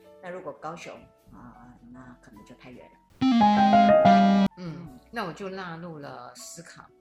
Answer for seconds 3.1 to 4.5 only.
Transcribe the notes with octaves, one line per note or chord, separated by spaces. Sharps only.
C4
A#3
G#3 G#5
G5
F5
D#5
G3 F5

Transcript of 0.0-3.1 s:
嗯、那如果高雄啊，那可能就太远了。